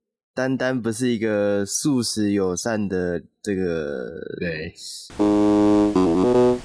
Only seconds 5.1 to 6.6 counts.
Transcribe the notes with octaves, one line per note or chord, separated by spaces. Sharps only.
G#2
F#2
E2
F#2
B2
B2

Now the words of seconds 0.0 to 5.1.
单单不是一个素食友善的这个对。